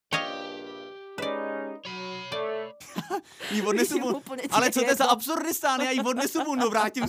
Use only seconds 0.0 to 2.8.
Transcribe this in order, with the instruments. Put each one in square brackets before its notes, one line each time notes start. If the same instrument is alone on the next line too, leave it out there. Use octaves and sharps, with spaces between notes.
[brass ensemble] A#1 G2 [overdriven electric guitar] G4 G5 [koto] C#5 D#5 F5
[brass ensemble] G#3 C#4 D#4 [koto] B4 D5
[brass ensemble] F#3 [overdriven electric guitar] C#5 B5
[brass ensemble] A3 [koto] D5